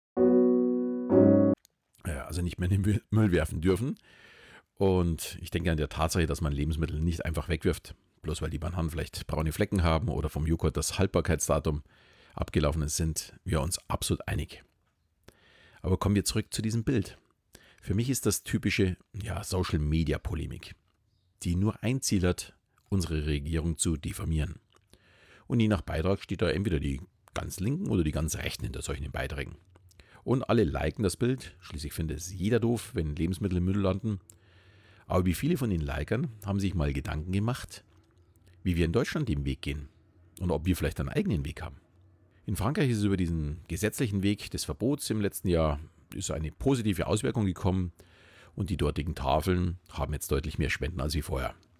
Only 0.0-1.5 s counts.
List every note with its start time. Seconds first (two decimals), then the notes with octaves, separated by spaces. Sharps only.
0.17 F#3 B3 F#4 C#5
1.10 G#2 F#3 C#4 F#4